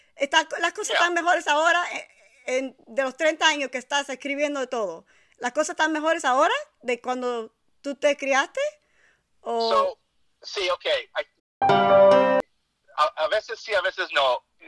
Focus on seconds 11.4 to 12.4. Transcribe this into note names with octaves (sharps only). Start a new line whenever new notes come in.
G5
G3 F5
D5
C4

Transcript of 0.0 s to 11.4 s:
está, las cosas Yeah. están mejores ahora eh, en- de los 30 años que estás escribiendo todo? ¿Las cosas están mejores ahora de cuando tú te criaste? ¿O So, sí, ok.